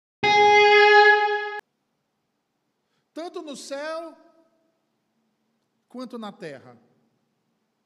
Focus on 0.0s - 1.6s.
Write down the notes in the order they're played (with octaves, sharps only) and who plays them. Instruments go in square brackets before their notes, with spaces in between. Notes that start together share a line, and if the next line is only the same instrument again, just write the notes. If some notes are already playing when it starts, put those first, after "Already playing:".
[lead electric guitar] G#4